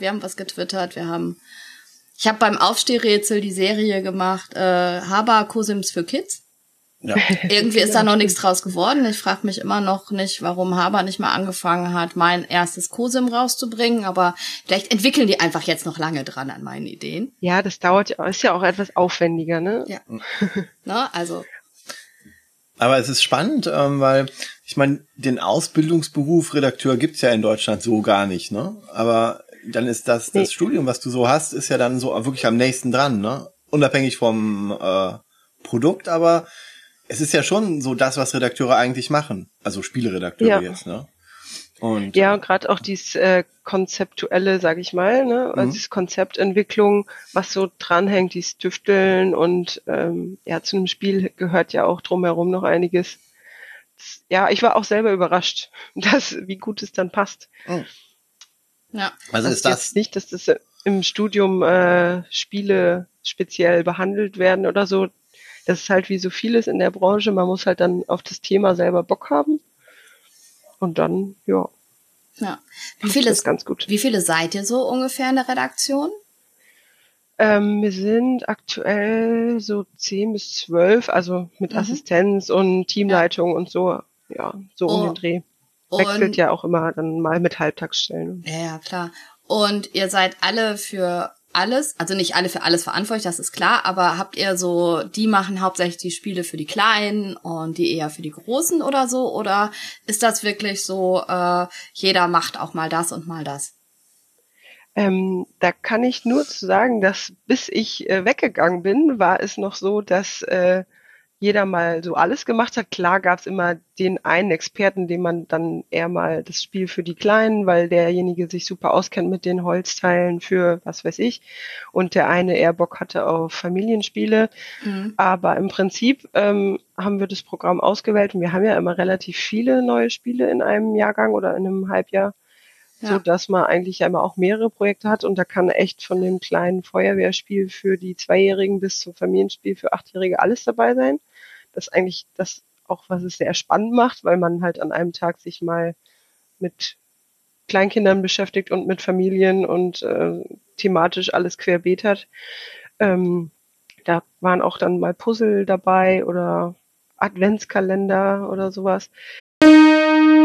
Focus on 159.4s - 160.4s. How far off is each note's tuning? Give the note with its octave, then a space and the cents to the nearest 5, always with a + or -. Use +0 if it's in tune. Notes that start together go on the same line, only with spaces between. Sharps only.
D#4 -10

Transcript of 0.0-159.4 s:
wir haben was getwittert, wir haben. Ich habe beim Aufstehrätsel die Serie gemacht, äh, Haber Cosims für Kids. Ja. Irgendwie ist da noch nichts draus geworden. Ich frage mich immer noch nicht, warum Haber nicht mal angefangen hat, mein erstes COSIM rauszubringen. Aber vielleicht entwickeln die einfach jetzt noch lange dran an meinen Ideen. Ja, das dauert ja, ist ja auch etwas aufwendiger, ne? Ja. ne, also. Aber es ist spannend, ähm, weil ich meine, den Ausbildungsberuf Redakteur gibt's ja in Deutschland so gar nicht, ne? Aber dann ist das, das nee. Studium, was du so hast, ist ja dann so wirklich am nächsten dran, ne? Unabhängig vom äh, Produkt, aber es ist ja schon so das, was Redakteure eigentlich machen. Also Spieleredakteure ja. jetzt, ne? Und, ja, und gerade auch dieses äh, konzeptuelle, sag ich mal, ne? Also mhm. diese Konzeptentwicklung, was so dranhängt, dieses Tüfteln und ähm, ja, zu einem Spiel gehört ja auch drumherum noch einiges. Das, ja, ich war auch selber überrascht, dass wie gut es dann passt. Mhm. Ja. Also ist das nicht, dass das im Studium äh, Spiele speziell behandelt werden oder so. Das ist halt wie so vieles in der Branche. Man muss halt dann auf das Thema selber Bock haben. Und dann, ja. Ja. Wie viele, ist ganz gut. wie viele seid ihr so ungefähr in der Redaktion? Ähm, wir sind aktuell so zehn bis zwölf, also mit mhm. Assistenz und Teamleitung ja. und so, ja, so oh. um den Dreh. Wechselt und, ja auch immer dann mal mit Halbtagsstellen. Ja, ja, klar. Und ihr seid alle für alles, also nicht alle für alles verantwortlich, das ist klar, aber habt ihr so, die machen hauptsächlich die Spiele für die Kleinen und die eher für die Großen oder so? Oder ist das wirklich so, äh, jeder macht auch mal das und mal das? Ähm, da kann ich nur zu sagen, dass bis ich äh, weggegangen bin, war es noch so, dass äh, jeder mal so alles gemacht hat. Klar gab es immer den einen Experten, dem man dann eher mal das Spiel für die Kleinen, weil derjenige sich super auskennt mit den Holzteilen für was weiß ich. Und der eine eher Bock hatte auf Familienspiele. Mhm. Aber im Prinzip ähm, haben wir das Programm ausgewählt und wir haben ja immer relativ viele neue Spiele in einem Jahrgang oder in einem Halbjahr. Ja. so dass man eigentlich immer auch mehrere Projekte hat und da kann echt von dem kleinen Feuerwehrspiel für die Zweijährigen bis zum Familienspiel für Achtjährige alles dabei sein das eigentlich das auch, was es sehr spannend macht, weil man halt an einem Tag sich mal mit Kleinkindern beschäftigt und mit Familien und äh, thematisch alles querbeet hat. Ähm, da waren auch dann mal Puzzle dabei oder Adventskalender oder sowas.